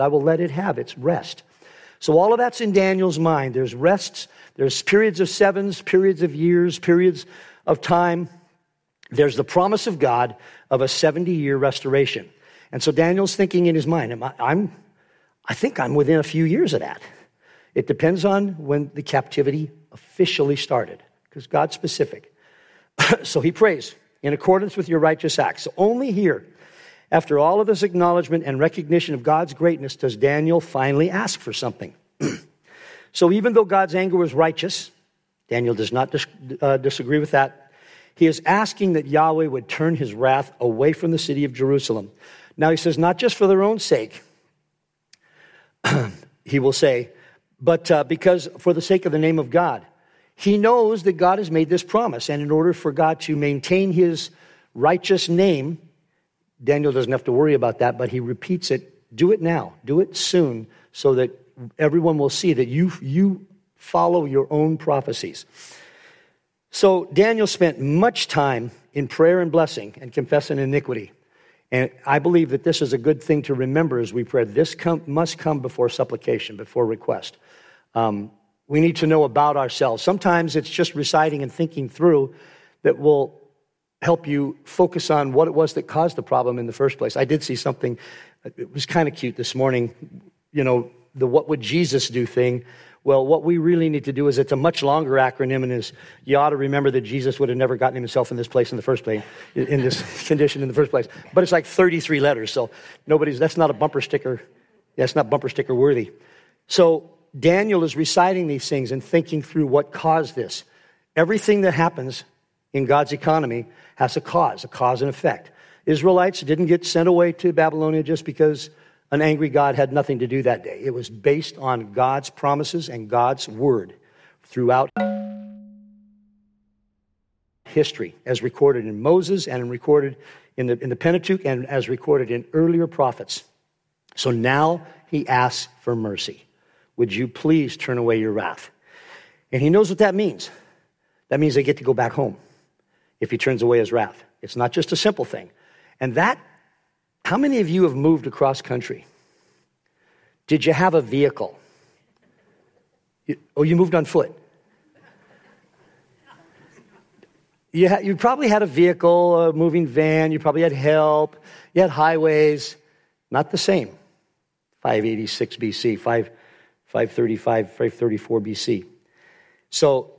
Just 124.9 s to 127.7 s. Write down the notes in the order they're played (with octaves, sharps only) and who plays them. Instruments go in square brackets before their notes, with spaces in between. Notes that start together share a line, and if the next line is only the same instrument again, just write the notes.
[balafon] G#3 C#5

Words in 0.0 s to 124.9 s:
I will let it have its rest. So all of that's in Daniel's mind. There's rests, there's periods of sevens, periods of years, periods of time. There's the promise of God of a 70 year restoration. And so Daniel's thinking in his mind, I, I'm, I think I'm within a few years of that. It depends on when the captivity officially started, because God's specific. so he prays, in accordance with your righteous acts. So only here After all of this acknowledgement and recognition of God's greatness, does Daniel finally ask for something? so even though God's anger was righteous, Daniel does not dis- uh, disagree with that. He is asking that Yahweh would turn his wrath away from the city of Jerusalem. Now he says, not just for their own sake, he will say, but uh, because for the sake of the name of God. He knows that God has made this promise, and in order for God to maintain his righteous name, Daniel doesn't have to worry about that, but he repeats it do it now, do it soon, so that everyone will see that you, you follow your own prophecies. So Daniel spent much time in prayer and blessing and confessing iniquity. And I believe that this is a good thing to remember as we pray. This come, must come before supplication, before request. Um, we need to know about ourselves. Sometimes it's just reciting and thinking through that will help you focus on what it was that caused the problem in the first place. I did see something, it was kind of cute this morning, you know, the what would Jesus do thing well, what we really need to do is it's a much longer acronym and is you ought to remember that Jesus would have never gotten himself in this place in the first place, in this condition in the first place. But it's like 33 letters, so nobody's, that's not a bumper sticker. That's not bumper sticker worthy. So Daniel is reciting these things and thinking through what caused this. Everything that happens in God's economy has a cause, a cause and effect. Israelites didn't get sent away to Babylonia just because an angry God had nothing to do that day. It was based on God's promises and God's word throughout